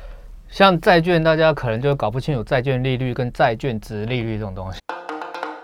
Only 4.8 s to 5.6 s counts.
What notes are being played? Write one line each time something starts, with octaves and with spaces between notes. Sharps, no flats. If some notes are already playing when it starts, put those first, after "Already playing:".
F3
D#3
F3
F3
D#3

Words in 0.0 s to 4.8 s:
像债券，大家可能就搞不清楚债券利率跟债券值利率这种东西。